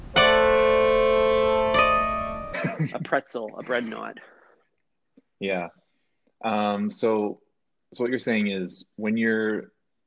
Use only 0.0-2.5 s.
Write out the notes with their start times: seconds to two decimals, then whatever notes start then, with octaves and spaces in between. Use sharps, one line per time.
0.16 A3 C5 D5 F#5
1.74 D5 D#5